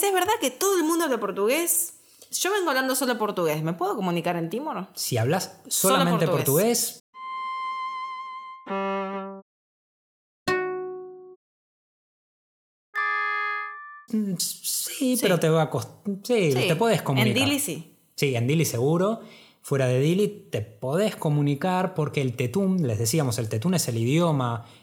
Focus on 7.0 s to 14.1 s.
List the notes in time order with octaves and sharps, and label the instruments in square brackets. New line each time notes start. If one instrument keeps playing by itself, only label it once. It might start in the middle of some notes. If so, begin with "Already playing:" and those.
[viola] C6
G3
[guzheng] F#4
[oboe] G#4 [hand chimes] D6 A6